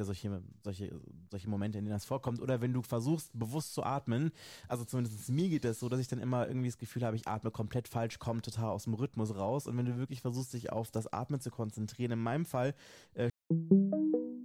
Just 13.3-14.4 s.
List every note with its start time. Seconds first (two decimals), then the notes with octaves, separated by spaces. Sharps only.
13.50 E3
13.71 G3
13.92 D#4
14.14 B3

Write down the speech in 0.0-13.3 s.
solche, solche, solche Momente, in denen das vorkommt. Oder wenn du versuchst, bewusst zu atmen, also zumindest mir geht das so, dass ich dann immer irgendwie das Gefühl habe, ich atme komplett falsch, komme total aus dem Rhythmus raus. Und wenn du wirklich versuchst, dich auf das Atmen zu konzentrieren, in meinem Fall äh,